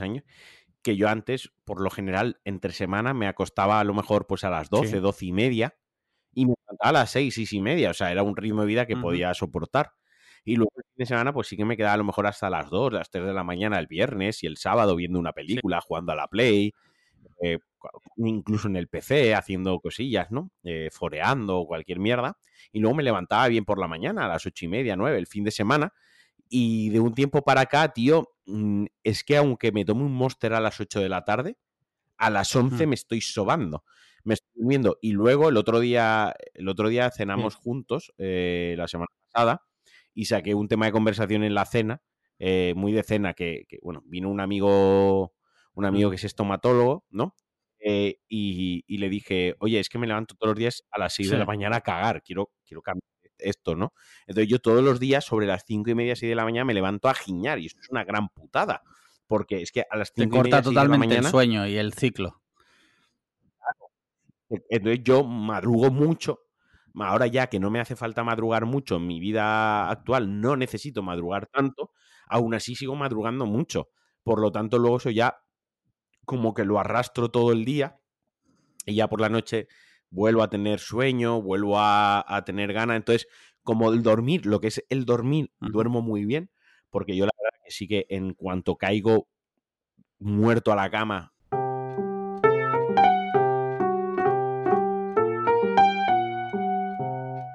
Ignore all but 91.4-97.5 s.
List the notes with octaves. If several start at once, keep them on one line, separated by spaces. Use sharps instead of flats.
C3 G4
G3
C3 A4
A#4
G3
G5
F#5
C3 G4
G3 F#4
F#4
C3 G4
F#4
G3 G4
A#2 A4
A#4
G3
G5
A#2 F#5
G3
C3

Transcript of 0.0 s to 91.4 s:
años, que yo antes, por lo general, entre semana me acostaba a lo mejor pues a las 12, doce y media, y me levantaba a las seis, seis y media, o sea, era un ritmo de vida que podía soportar. Y luego el fin de semana, pues sí que me quedaba a lo mejor hasta las 2, las 3 de la mañana el viernes y el sábado viendo una película, jugando a la Play, eh, incluso en el PC, haciendo cosillas, ¿no? Eh, foreando o cualquier mierda. Y luego me levantaba bien por la mañana, a las ocho y media, nueve, el fin de semana. Y de un tiempo para acá, tío, mm, es que aunque me tome un monster a las 8 de la tarde, a las 11 me estoy sobando. Me estoy durmiendo. Y luego el otro día, el otro día cenamos juntos, eh, la semana pasada, y saqué un tema de conversación en la cena, eh, muy de cena, que, que, bueno, vino un amigo, un amigo que es estomatólogo, ¿no? Eh, y, le dije, oye, es que me levanto todos los días a las 6 de la mañana a cagar, quiero, quiero cambiar esto, ¿no? Entonces yo todos los días sobre las 5 y media, 6 de la mañana me levanto a giñar y eso es una gran putada, porque es que a las 5 Te corta totalmente el sueño y el ciclo. Entonces yo madrugo mucho, ahora ya que no me hace falta madrugar mucho en mi vida actual, no necesito madrugar tanto, aún así sigo madrugando mucho. Por lo tanto, luego eso ya como que lo arrastro todo el día y ya por la noche vuelvo a tener sueño, vuelvo a, tener ganas. Entonces, como el dormir, lo que es el dormir, duermo muy bien, porque yo la verdad que sí que en cuanto caigo muerto a la cama,